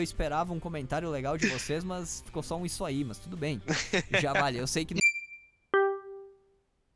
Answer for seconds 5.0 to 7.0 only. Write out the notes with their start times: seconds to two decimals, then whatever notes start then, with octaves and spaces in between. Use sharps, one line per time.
5.01 D7
5.74 G4